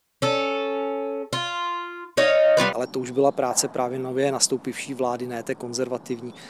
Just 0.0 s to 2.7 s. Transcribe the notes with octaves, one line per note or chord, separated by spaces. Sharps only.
C#4 A4
F4
D#4 C#5 D#5 F5
G3 B3 F4 B4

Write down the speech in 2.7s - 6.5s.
ale to už byla práce právě nově nastoupivší vlády, ne té konzervativní,